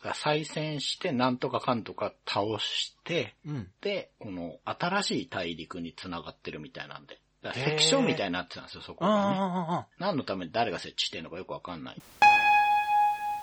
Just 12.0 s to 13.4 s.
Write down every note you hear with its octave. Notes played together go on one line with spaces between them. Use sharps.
G#5 D#7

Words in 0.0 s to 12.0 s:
再戦して、なんとかかんとか倒して、うん。で、この新しい大陸に繋がってるみたいなんで。だからへーセクションみたいになってたんですよ、そこがね。何のために誰が設置してるのかよくわかんない。